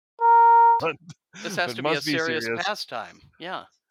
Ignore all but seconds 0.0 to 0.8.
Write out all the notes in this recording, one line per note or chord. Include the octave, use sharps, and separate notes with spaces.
A#4